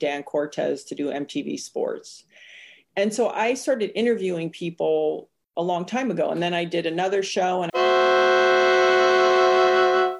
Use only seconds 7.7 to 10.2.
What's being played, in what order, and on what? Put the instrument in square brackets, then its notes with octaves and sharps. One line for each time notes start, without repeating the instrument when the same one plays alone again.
[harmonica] F#4 C5 E5